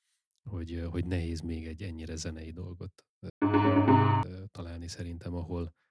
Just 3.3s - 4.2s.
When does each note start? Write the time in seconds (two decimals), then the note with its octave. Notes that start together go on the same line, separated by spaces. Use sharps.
3.42 G#2
3.53 G#2
3.65 F#2
3.76 G#2
3.87 G#2 C3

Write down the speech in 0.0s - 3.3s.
hogy, hogy nehéz még egy ennyire zenei dolgot